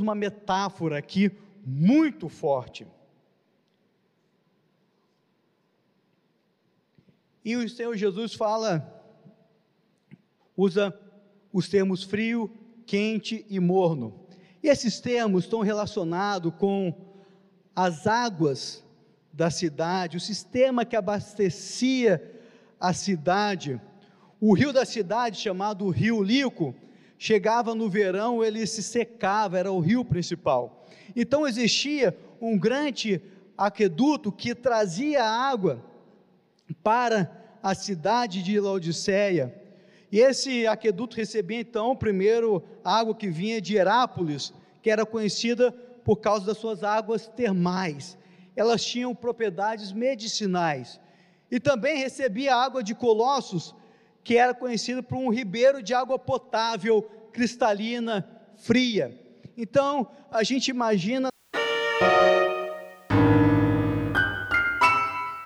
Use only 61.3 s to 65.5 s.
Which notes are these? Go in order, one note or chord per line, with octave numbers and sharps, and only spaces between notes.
A#4 D5
F#3 F4 D#5
A1 G2 D#3
F#6 G6
F6 C7
B5 E6 C#7 E7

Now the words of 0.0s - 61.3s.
uma metáfora aqui muito forte. E o Senhor Jesus fala, usa os termos frio, quente e morno. E esses termos estão relacionados com as águas da cidade, o sistema que abastecia a cidade. O rio da cidade, chamado Rio Lico, chegava no verão, ele se secava, era o rio principal. Então existia um grande aqueduto que trazia água para a cidade de Laodiceia. E esse aqueduto recebia então primeiro água que vinha de Herápolis, que era conhecida por causa das suas águas termais. elas tinham propriedades medicinais. E também recebia água de Colossos, que era conhecido por um ribeiro de água potável, cristalina, fria. Então, a gente imagina